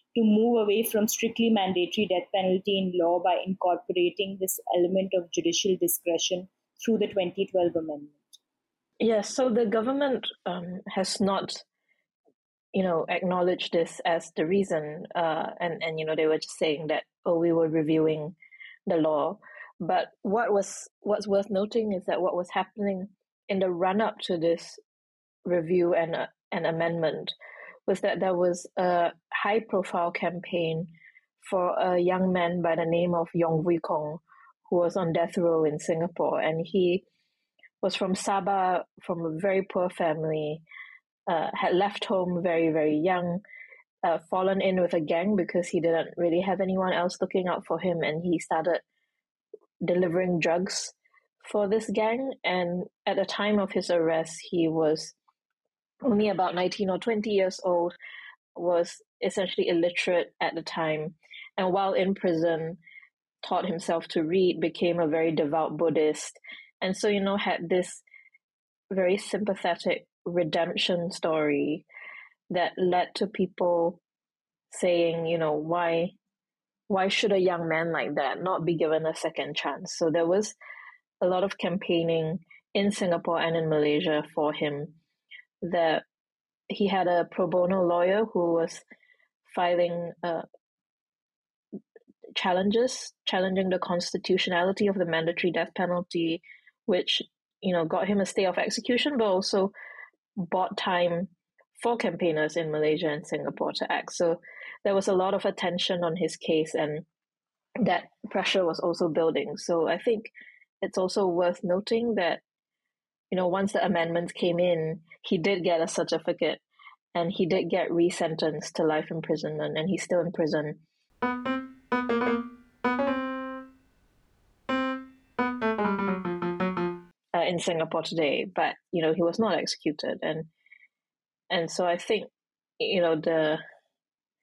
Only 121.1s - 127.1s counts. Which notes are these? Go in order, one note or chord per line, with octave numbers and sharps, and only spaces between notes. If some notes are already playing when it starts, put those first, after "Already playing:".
B3
C4
B3
A#3
B3
A#3
B3
C#4
C4
C4
B3
A3
G#3
G3
G3
F#3
F3
F3
F#3
F3